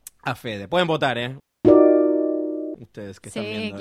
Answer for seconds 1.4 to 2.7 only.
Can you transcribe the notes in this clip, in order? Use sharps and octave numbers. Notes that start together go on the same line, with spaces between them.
D#4 F4 F#4 A#4 D5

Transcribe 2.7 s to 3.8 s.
Ustedes que están Sí, viendo.